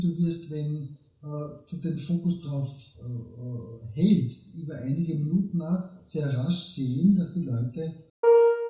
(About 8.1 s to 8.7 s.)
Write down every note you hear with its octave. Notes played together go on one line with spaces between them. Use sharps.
A#4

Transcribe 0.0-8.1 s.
Du wirst, wenn äh, du den Fokus darauf hältst, über einige Minuten sehr rasch sehen, dass die Leute